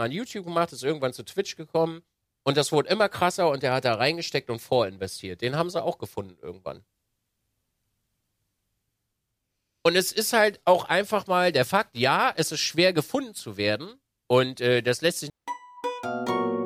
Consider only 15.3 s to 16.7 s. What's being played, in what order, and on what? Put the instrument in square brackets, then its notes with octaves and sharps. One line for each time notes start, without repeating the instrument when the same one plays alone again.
[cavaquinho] B5
B4
[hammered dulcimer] B2 [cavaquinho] F5
[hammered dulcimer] A#2 F#3 A#3 [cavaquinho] A#4 C#6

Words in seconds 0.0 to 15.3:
an YouTube gemacht, ist irgendwann zu Twitch gekommen und das wurde immer krasser und der hat da reingesteckt und vorinvestiert. Den haben sie auch gefunden irgendwann. Und es ist halt auch einfach mal der Fakt, ja, es ist schwer gefunden zu werden und äh, das lässt sich